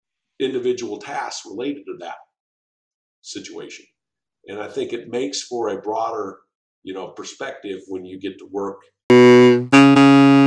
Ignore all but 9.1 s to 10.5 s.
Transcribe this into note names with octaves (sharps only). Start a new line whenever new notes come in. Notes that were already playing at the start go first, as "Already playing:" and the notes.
Already playing: B2
C#3
C#3